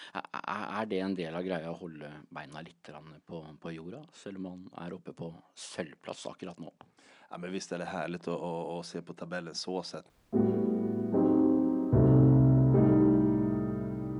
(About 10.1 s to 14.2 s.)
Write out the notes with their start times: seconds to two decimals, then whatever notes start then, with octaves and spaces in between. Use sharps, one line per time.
10.33 A2 G3 B3 F#4
11.12 F#3 C4 D#4 G4
11.93 C2 C3 F#3 A3 D#4
12.72 A2 G3 D#4